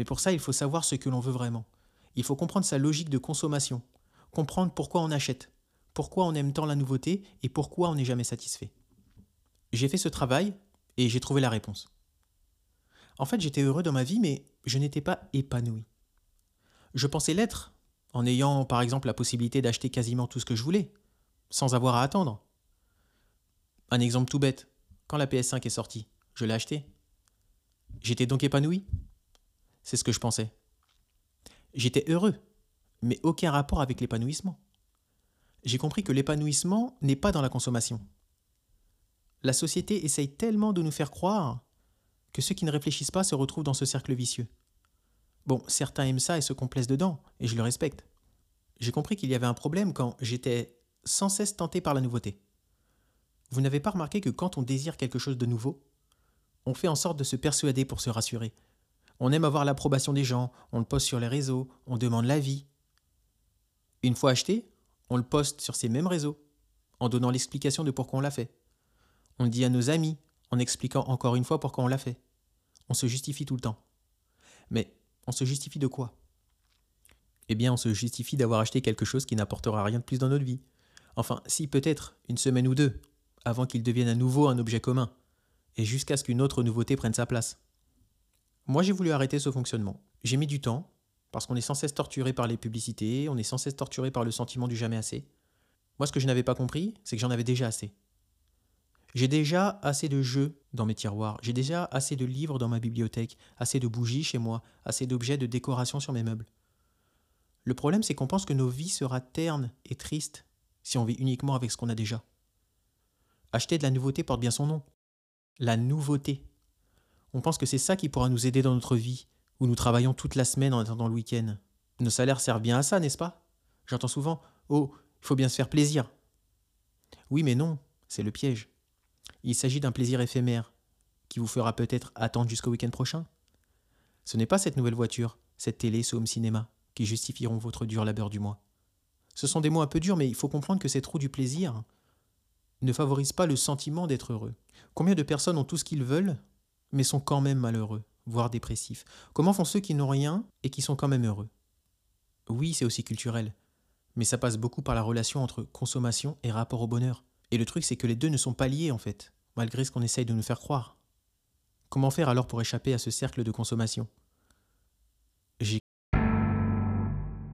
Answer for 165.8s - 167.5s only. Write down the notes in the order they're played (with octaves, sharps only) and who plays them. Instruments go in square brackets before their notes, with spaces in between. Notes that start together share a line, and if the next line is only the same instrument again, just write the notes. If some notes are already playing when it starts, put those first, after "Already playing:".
[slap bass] G1 F2 A3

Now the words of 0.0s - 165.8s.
pour ça, il faut savoir ce que l'on veut vraiment. Il faut comprendre sa logique de consommation, comprendre pourquoi on achète, pourquoi on aime tant la nouveauté et pourquoi on n'est jamais satisfait. J'ai fait ce travail et j'ai trouvé la réponse. En fait, j'étais heureux dans ma vie, mais je n'étais pas épanoui. Je pensais l'être, en ayant par exemple la possibilité d'acheter quasiment tout ce que je voulais, sans avoir à attendre. Un exemple tout bête, quand la PS5 est sortie, je l'ai acheté. J'étais donc épanoui C'est ce que je pensais. J'étais heureux, mais aucun rapport avec l'épanouissement. J'ai compris que l'épanouissement n'est pas dans la consommation. La société essaye tellement de nous faire croire que ceux qui ne réfléchissent pas se retrouvent dans ce cercle vicieux. Bon, certains aiment ça et se complaisent dedans, et je le respecte. J'ai compris qu'il y avait un problème quand j'étais sans cesse tenté par la nouveauté. Vous n'avez pas remarqué que quand on désire quelque chose de nouveau, on fait en sorte de se persuader pour se rassurer, on aime avoir l'approbation des gens, on le poste sur les réseaux, on demande l'avis. Une fois acheté, on le poste sur ces mêmes réseaux, en donnant l'explication de pourquoi on l'a fait. On le dit à nos amis, en expliquant encore une fois pourquoi on l'a fait. On se justifie tout le temps. Mais on se justifie de quoi? Eh bien, on se justifie d'avoir acheté quelque chose qui n'apportera rien de plus dans notre vie. Enfin, si peut-être une semaine ou deux, avant qu'il devienne à nouveau un objet commun, et jusqu'à ce qu'une autre nouveauté prenne sa place. Moi, j'ai voulu arrêter ce fonctionnement. J'ai mis du temps, parce qu'on est sans cesse torturé par les publicités, on est sans cesse torturé par le sentiment du jamais assez. Moi, ce que je n'avais pas compris, c'est que j'en avais déjà assez. J'ai déjà assez de jeux dans mes tiroirs, j'ai déjà assez de livres dans ma bibliothèque, assez de bougies chez moi, assez d'objets de décoration sur mes meubles. Le problème, c'est qu'on pense que nos vies sera ternes et tristes si on vit uniquement avec ce qu'on a déjà. Acheter de la nouveauté porte bien son nom. La nouveauté. On pense que c'est ça qui pourra nous aider dans notre vie, où nous travaillons toute la semaine en attendant le week-end. Nos salaires servent bien à ça, n'est-ce pas? J'entends souvent Oh, il faut bien se faire plaisir. Oui, mais non, c'est le piège. Il s'agit d'un plaisir éphémère, qui vous fera peut-être attendre jusqu'au week-end prochain. Ce n'est pas cette nouvelle voiture, cette télé, ce home cinéma, qui justifieront votre dur labeur du mois. Ce sont des mots un peu durs, mais il faut comprendre que cette roue du plaisir ne favorise pas le sentiment d'être heureux. Combien de personnes ont tout ce qu'ils veulent, mais sont quand même malheureux, voire dépressifs Comment font ceux qui n'ont rien et qui sont quand même heureux? Oui, c'est aussi culturel, mais ça passe beaucoup par la relation entre consommation et rapport au bonheur. Et le truc, c'est que les deux ne sont pas liés en fait, malgré ce qu'on essaye de nous faire croire. Comment faire alors pour échapper à ce cercle de consommation? J'ai